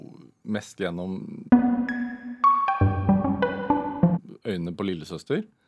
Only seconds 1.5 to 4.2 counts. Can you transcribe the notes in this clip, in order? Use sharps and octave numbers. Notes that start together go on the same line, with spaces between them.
B3
G#6
C#6
G5
G2
G3
C#4
B4
D4
F3